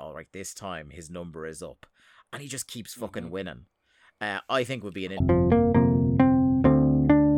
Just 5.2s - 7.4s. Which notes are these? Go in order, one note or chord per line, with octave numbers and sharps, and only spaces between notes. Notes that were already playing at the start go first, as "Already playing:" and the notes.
Already playing: G1 F2 C3
F3
A#3
G1 F2 C3 A#3
C4
D2 D3 C4
D4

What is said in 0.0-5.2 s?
"All right, this time his number is up," and he just keeps fucking winning. Uh, I think would be an Mm-hmm.